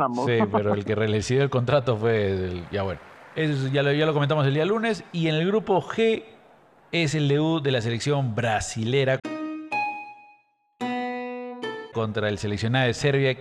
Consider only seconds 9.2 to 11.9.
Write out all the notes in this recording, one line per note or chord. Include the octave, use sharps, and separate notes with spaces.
D#4
G#5
B3
A4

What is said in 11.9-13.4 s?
contra el seleccionado de Serbia,